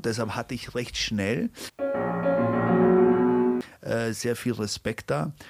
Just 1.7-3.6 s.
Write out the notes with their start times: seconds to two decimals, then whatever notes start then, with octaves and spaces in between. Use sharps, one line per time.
1.79 C#4
1.94 A#1
2.08 A#1
2.23 C#4
2.38 A#2
2.53 A#1
2.67 F#3
2.82 C#2
2.97 B2
3.11 B2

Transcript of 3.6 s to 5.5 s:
äh, sehr viel Respekt da